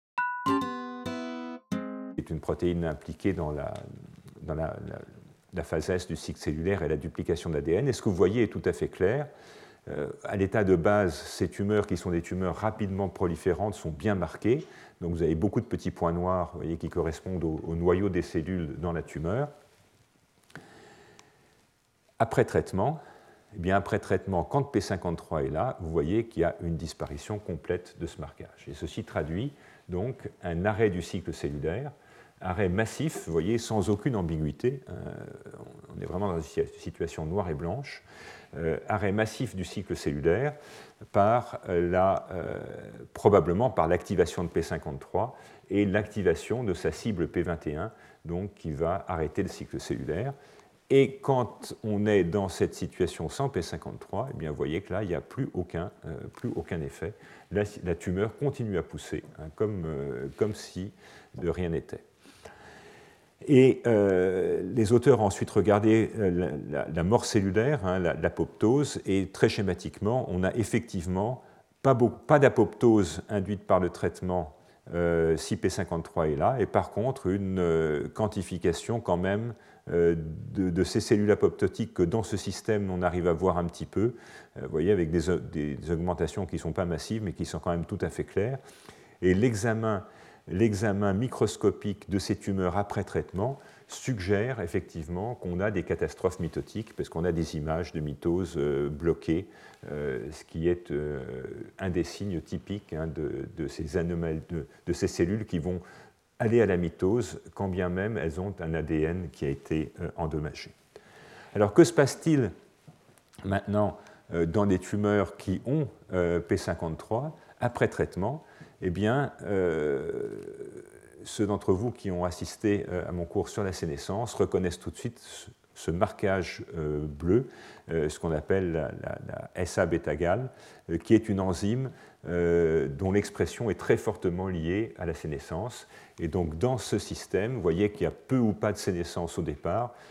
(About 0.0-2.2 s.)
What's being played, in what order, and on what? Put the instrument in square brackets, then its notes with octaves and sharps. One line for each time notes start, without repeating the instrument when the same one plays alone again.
[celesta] B5 F#6
[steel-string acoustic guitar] C#4 G4 A5 [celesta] C6
[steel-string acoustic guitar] B3
B3 E4
G#3 C4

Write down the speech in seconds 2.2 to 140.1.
est une protéine impliquée dans la, phase S du cycle cellulaire et la duplication d'ADN. Et ce que vous voyez est tout à fait clair. Euh, à l'état de base, ces tumeurs qui sont des tumeurs rapidement proliférantes sont bien marquées. Donc vous avez beaucoup de petits points noirs qui correspondent au, noyau des cellules dans la tumeur. Après traitement, eh bien après traitement, quand P53 est là, vous voyez qu'il y a une disparition complète de ce marquage. Et ceci traduit donc un arrêt du cycle cellulaire arrêt massif, vous voyez, sans aucune ambiguïté. Euh, on est vraiment dans une situation noire et blanche. Euh, arrêt massif du cycle cellulaire par euh, la, probablement par l'activation de P53 et l'activation de sa cible P21, donc qui va arrêter le cycle cellulaire. Et quand on est dans cette situation sans P53, eh bien, vous voyez que là, il n'y a plus aucun, plus aucun effet. La, tumeur continue à pousser, hein, comme, comme si de rien n'était. Et euh, les auteurs ont ensuite regardé euh, la, mort cellulaire, hein, l'apoptose, et très schématiquement, on a effectivement pas, pas d'apoptose induite par le traitement euh, si P53 est là, et par contre une euh, quantification quand même de, ces cellules apoptotiques que dans ce système on arrive à voir un petit peu, vous voyez, avec des, augmentations qui ne sont pas massives mais qui sont quand même tout à fait claires. Et l'examen microscopique de ces tumeurs après traitement suggère effectivement qu'on a des catastrophes mitotiques, parce qu'on a des images de mitose euh, bloquées, euh, ce qui est euh, un des signes typiques hein, de, ces anomalies, de, ces cellules qui vont aller à la mitose, quand bien même elles ont un ADN qui a été endommagé. Alors que se passe-t-il maintenant dans des tumeurs qui ont P53 après traitement? Eh bien, euh, ceux d'entre vous qui ont assisté euh, à mon cours sur la sénescence reconnaissent tout de suite ce marquage euh, bleu, ce qu'on appelle la, la, SA-bêta-gal, qui est une enzyme dont l'expression est très fortement liée à la sénescence. Et donc, dans ce système, vous voyez qu'il y a peu ou pas de sénescence au départ,